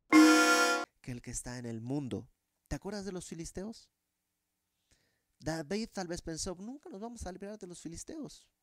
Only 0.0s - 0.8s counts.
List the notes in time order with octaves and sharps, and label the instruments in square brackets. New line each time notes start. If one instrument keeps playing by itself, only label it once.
[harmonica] B3 C#4 F4 [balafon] D#4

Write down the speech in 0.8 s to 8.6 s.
que el que está en el mundo. ¿Te acuerdas de los filisteos? David tal vez pensó, nunca nos vamos a liberar de los filisteos.